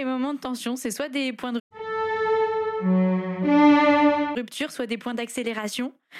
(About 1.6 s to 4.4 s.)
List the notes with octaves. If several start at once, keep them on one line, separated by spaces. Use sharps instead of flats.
A4
F#3
D4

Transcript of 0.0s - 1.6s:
moments de tension. C'est soit des points de